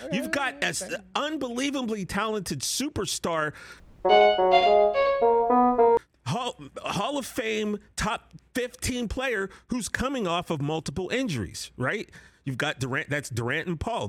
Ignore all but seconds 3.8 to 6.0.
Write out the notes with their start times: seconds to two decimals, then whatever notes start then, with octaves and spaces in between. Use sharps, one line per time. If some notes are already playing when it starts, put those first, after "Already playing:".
4.05 F#3
4.09 G#3 F#5
4.38 F#3
4.52 F5
4.66 G#3
4.94 C#5
5.22 A#3
5.50 B3
5.78 A#3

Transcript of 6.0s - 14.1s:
Hall, Hall of Fame top 15 player who's coming off of multiple injuries, right? You've got Durant, that's Durant and Paul.